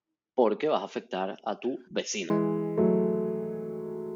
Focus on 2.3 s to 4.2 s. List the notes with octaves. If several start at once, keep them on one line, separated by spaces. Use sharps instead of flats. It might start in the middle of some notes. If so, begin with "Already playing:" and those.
Already playing: E3 G#3
F#3 A3